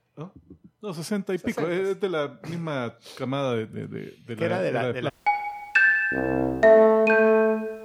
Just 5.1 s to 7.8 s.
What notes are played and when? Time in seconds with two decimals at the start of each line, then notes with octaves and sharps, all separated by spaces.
5.26 G#5
5.75 G6 A6 E7
6.12 C2
6.63 A3 E5
7.07 A3 G6 D#7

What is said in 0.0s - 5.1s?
¿no? No, 60 y pico. 60. Es de la misma camada de, de, de, de Que era de la, de la